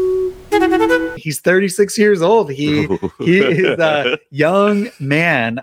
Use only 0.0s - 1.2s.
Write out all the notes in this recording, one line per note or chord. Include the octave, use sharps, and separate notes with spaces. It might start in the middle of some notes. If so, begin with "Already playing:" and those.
Already playing: F#4
E4 G#4
F#4
F#4
A4
B4